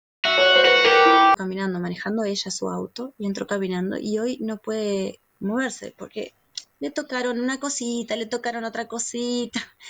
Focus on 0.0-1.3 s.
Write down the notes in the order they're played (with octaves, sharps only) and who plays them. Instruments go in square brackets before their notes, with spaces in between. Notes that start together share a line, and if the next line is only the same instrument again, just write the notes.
[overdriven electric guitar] F#4 [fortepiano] E5
[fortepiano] C#5
C5
[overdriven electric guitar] F#4 [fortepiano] B4
[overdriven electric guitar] G4 [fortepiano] A#4
[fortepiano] E4